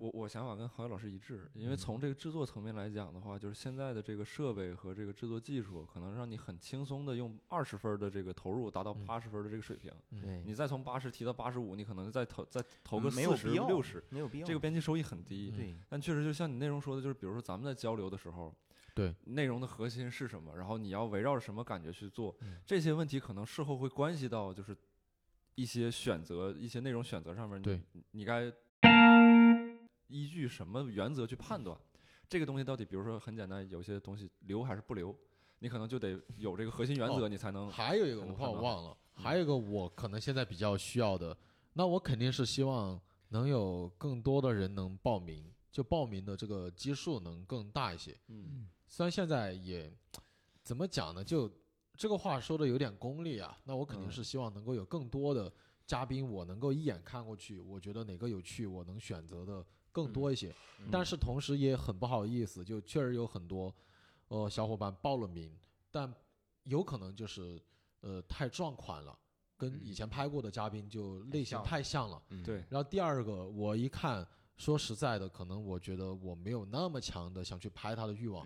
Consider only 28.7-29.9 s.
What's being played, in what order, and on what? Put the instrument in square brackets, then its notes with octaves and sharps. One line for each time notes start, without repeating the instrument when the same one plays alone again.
[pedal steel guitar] A#3 A#4 F5 A5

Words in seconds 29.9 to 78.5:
依据什么原则去判断？这个东西到底，比如说很简单，有些东西留还是不留，你可能就得有这个核心原则，哦你才能还有一个我怕我忘了，还有一个我可能现在比较需要的，那我肯定是希望能有更多的人能报名，就报名的这个基数能更大一些。嗯虽然现在也怎么讲呢，就这个话说的有点功利啊，那我肯定是希望能够有更多的嘉宾，我能够一眼看过去，我觉得哪个有趣，我能选择的更多一些。但是同时也很不好意思，就确实有很多呃小伙伴报了名，但有可能就是呃太撞款了，跟以前拍过的嘉宾就类型太像了。嗯。对，然后第二个，我一看，说实在的，可能我觉得我没有那么强的想去拍他的欲望。